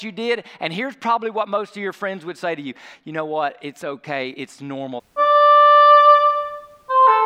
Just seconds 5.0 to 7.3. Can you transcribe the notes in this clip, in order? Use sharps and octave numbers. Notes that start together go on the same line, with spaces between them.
D5
C5
A4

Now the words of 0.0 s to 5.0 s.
you did. And here's probably what most of your friends would say to you: You know what? It's okay. It's normal.